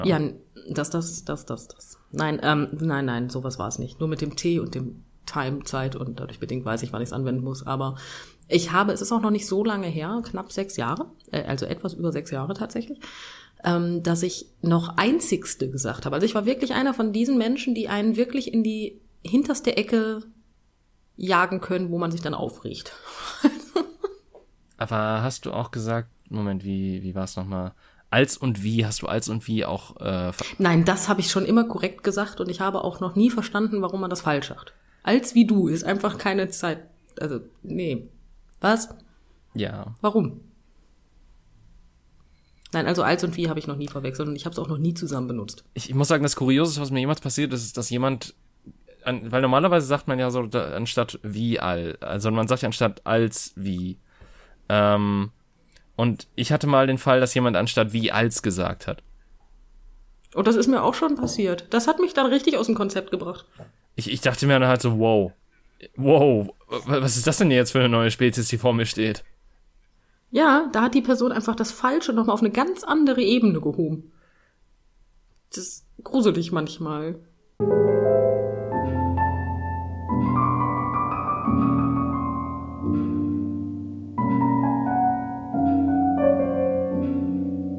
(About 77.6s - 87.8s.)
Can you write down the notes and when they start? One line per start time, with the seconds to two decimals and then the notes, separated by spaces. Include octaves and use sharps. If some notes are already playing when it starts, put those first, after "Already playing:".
Already playing: A2 E3 G#3 G4 G#4
77.71 B4
77.87 C5
78.05 E5
78.72 F2 C3 F3 A5
78.95 A5
79.17 A5
80.09 B2 G3 B3 D4 B5
80.26 C6
80.36 D6
80.42 C#6
80.60 B5
80.77 C#6
80.94 D6
81.11 D#6
81.27 D6
81.45 E2 B2 G3 A#3 C#4 C#6
81.62 D#6
81.79 D#6
81.96 C#6
82.13 C6
82.81 G2 D3 F3 A#3
84.17 B2 G3 A#3 C#4 B5
84.41 A#5
84.63 G#5
84.86 F#5
85.53 F#2 D#3 F#3 F5
85.88 F#5
86.17 D5
86.22 C#5
86.39 C5
86.91 F#2 D3 F#3 B3 D4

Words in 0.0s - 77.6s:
Ja, das das, das das, das. Nein, ähm, nein, nein, sowas war es nicht. Nur mit dem T und dem Time, Zeit und dadurch bedingt weiß ich, wann ich es anwenden muss. Aber ich habe, es ist auch noch nicht so lange her, knapp sechs Jahre, äh, also etwas über sechs Jahre tatsächlich, ähm, dass ich noch einzigste gesagt habe. Also ich war wirklich einer von diesen Menschen, die einen wirklich in die hinterste Ecke jagen können, wo man sich dann aufregt. Aber hast du auch gesagt, Moment, wie, wie war es nochmal? Als und wie, hast du als und wie auch. Äh, Nein, das habe ich schon immer korrekt gesagt und ich habe auch noch nie verstanden, warum man das falsch sagt. Als wie du ist einfach keine Zeit. Also, nee. Was? Ja. Warum? Nein, also als und wie habe ich noch nie verwechselt und ich habe es auch noch nie zusammen benutzt. Ich, ich muss sagen, das Kurioseste, was mir jemals passiert ist, ist, dass jemand, an, weil normalerweise sagt man ja so da, anstatt wie all, also man sagt ja anstatt als wie. Ähm, und ich hatte mal den Fall, dass jemand anstatt wie als gesagt hat. Und das ist mir auch schon passiert. Das hat mich dann richtig aus dem Konzept gebracht. Ich, ich dachte mir dann halt so, wow, wow, was ist das denn jetzt für eine neue Spezies, die vor mir steht? Ja, da hat die Person einfach das Falsche nochmal auf eine ganz andere Ebene gehoben. Das ist gruselig manchmal.